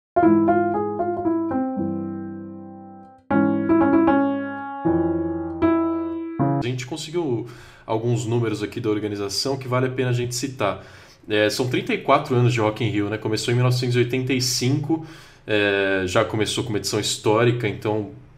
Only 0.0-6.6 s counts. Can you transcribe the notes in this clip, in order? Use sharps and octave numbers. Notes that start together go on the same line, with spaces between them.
F4
G#2 E3 E4
F4
G#4
F4
F4
E4
C4
G2 E3
G#2 E3 C#4
E4
C#4
E4
C#4
F2 E3
E4
C#3 E3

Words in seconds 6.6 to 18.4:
A gente conseguiu alguns números aqui da organização que vale a pena a gente citar. É, são 34 anos de Rock in Rio, né? Começou em 1985, é, já começou com uma edição histórica, então